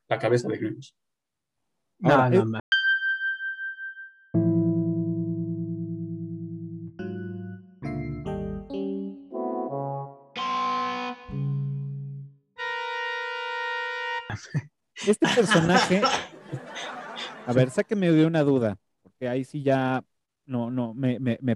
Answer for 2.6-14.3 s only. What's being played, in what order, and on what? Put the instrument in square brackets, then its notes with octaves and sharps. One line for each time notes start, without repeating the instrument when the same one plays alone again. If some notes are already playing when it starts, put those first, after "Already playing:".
[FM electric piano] G6
[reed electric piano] A2 E3 F3 E4
[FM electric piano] G#2 F#3 F4 F#6
C#2 A#2 D3 F4 E5 C7
G#1 D#2 G3 A4 D#5 G5
G3 C#4
[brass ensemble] A3 B3 C4 E4 F#4
C#3
[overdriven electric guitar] B3 C6
[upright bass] C#3 G3
[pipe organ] A#4 B4 A#5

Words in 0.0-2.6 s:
la cabeza de Grievous. No, Ahora, no,